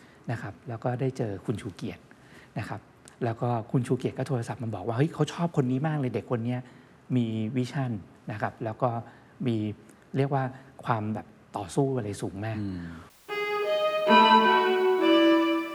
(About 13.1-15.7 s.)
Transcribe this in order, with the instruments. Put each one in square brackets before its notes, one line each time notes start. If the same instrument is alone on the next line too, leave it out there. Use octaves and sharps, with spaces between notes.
[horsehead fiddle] G#4
D#5
A3 B5
F#4
E4 D5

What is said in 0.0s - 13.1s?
นะครับ แล้วก็ได้เจอคุณชูเกียรตินะครับแล้วก็คุณชูเกียรติก็โทรศัพท์มาบอกว่าเฮ้ยเขาชอบคนนี้มากเลยเด็กคนเนี้ยมีวิชั่นนะครับ แล้วก็มีเรียกว่าความแบบต่อสู้อะไรสูงมากอืม